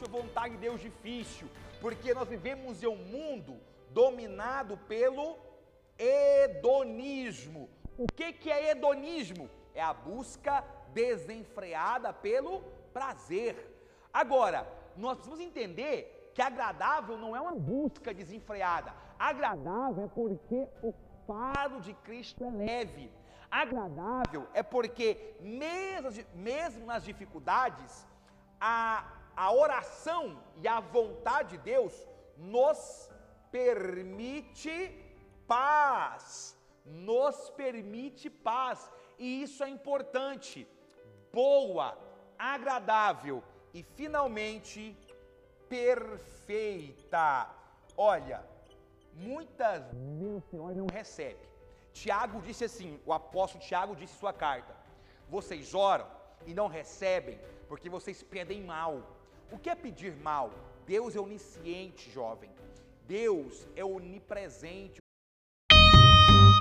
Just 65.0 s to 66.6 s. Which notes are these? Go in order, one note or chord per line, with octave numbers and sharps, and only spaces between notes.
E1 E3 D#5
G2 B2
E2 G2
G#1 G2